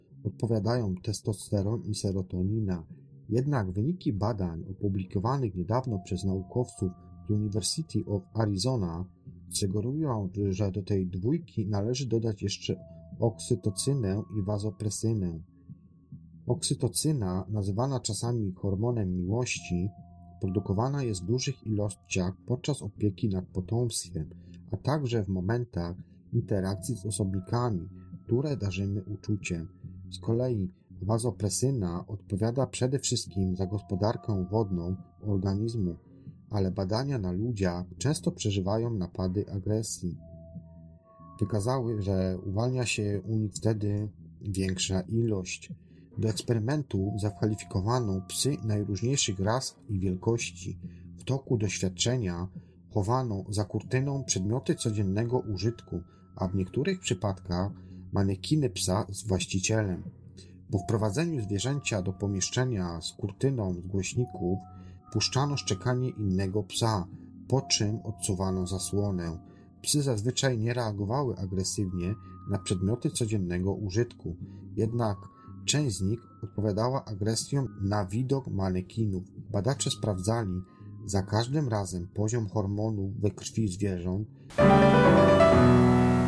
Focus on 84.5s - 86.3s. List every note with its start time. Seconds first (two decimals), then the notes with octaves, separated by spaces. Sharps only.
84.58 D2 C#3 G3 D5
84.70 G5
84.82 D5
84.94 B4
85.05 F#2 E3 G3 C#5
85.17 D5
85.28 D5
85.40 E5
85.52 E2 B2 F#3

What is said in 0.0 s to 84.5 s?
odpowiadają testosteron i serotonina. Jednak wyniki badań opublikowanych niedawno przez naukowców z University of Arizona sugerują, że do tej dwójki należy dodać jeszcze oksytocynę i wazopresynę. Oksytocyna, nazywana czasami hormonem miłości, produkowana jest w dużych ilościach podczas opieki nad potomstwem, a także w momentach interakcji z osobnikami, które darzymy uczuciem. Z kolei wazopresyna odpowiada przede wszystkim za gospodarkę wodną organizmu, ale badania na ludziach często przeżywają napady agresji. Wykazały, że uwalnia się u nich wtedy większa ilość. Do eksperymentu zakwalifikowano psy najróżniejszych ras i wielkości. W toku doświadczenia chowano za kurtyną przedmioty codziennego użytku, a w niektórych przypadkach manekiny psa z właścicielem. Po wprowadzeniu zwierzęcia do pomieszczenia z kurtyną z głośników puszczano szczekanie innego psa, po czym odsuwano zasłonę. Psy zazwyczaj nie reagowały agresywnie na przedmioty codziennego użytku, jednak część z nich odpowiadała agresją na widok manekinów. Badacze sprawdzali za każdym razem poziom hormonów we krwi zwierząt